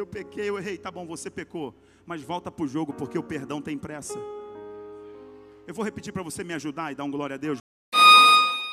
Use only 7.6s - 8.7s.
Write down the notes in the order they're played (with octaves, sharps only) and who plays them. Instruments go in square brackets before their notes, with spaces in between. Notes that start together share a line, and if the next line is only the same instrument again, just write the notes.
[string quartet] D#6